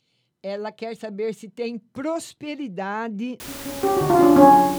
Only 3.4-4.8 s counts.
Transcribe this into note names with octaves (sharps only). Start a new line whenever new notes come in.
C#4
C#4
C#4 G4
D3 F#4
F4
C#4 D4
F#3 C#4
F#3